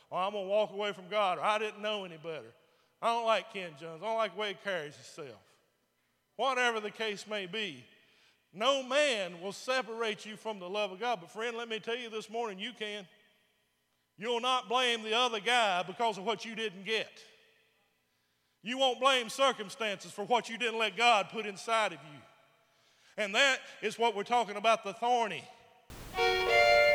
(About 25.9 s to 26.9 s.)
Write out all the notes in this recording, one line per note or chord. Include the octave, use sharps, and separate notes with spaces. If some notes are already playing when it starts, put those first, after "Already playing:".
F#4 A#4
D5 F5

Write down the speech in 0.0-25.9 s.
Or I'm going to walk away from God, or I didn't know any better. I don't like Ken Jones. I don't like the way he carries himself. Whatever the case may be, no man will separate you from the love of God. But, friend, let me tell you this morning, you can. You'll not blame the other guy because of what you didn't get. You won't blame circumstances for what you didn't let God put inside of you. And that is what we're talking about the thorny,